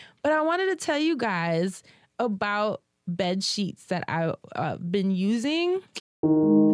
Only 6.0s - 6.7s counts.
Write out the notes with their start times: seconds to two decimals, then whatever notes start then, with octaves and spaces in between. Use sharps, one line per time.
6.23 D#3
6.43 G#3